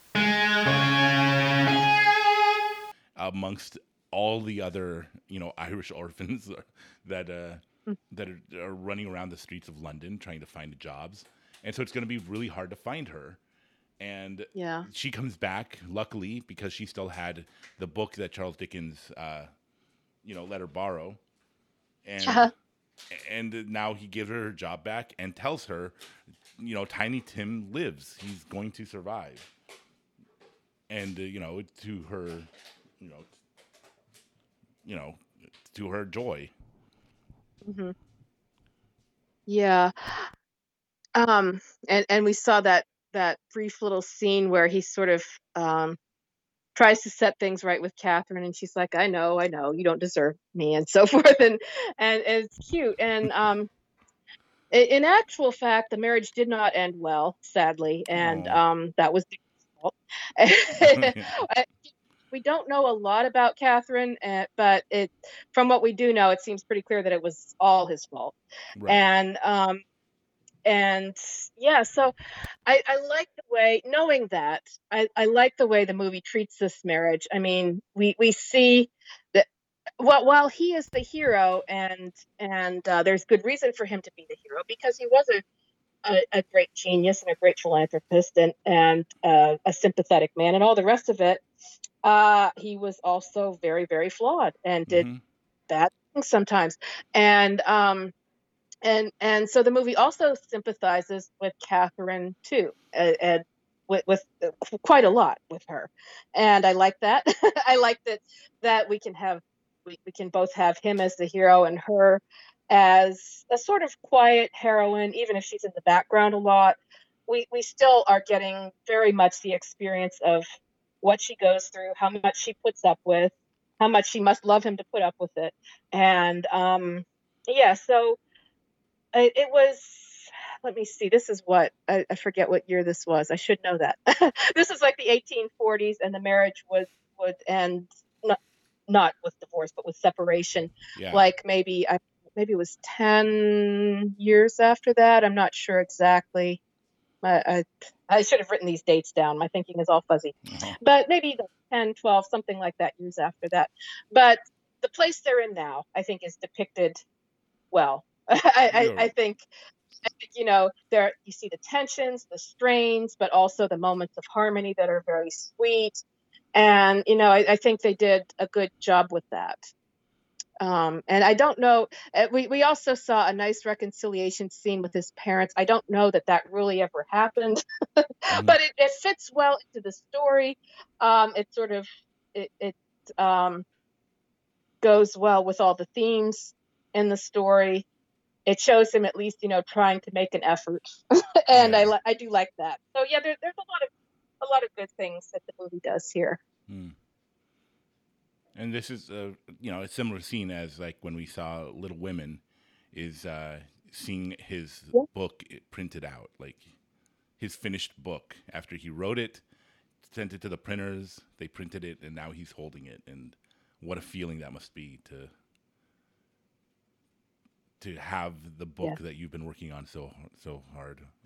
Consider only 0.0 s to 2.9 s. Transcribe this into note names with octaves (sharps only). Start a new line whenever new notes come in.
G#3
C#3 C#5
G#4